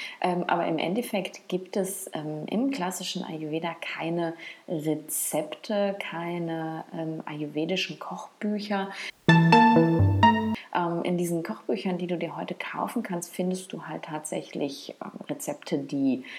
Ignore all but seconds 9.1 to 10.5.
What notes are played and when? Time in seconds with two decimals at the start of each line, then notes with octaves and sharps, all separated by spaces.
9.28 E3 A5
9.52 A#3 A5
9.76 E3
9.99 G2
10.23 A3 A#5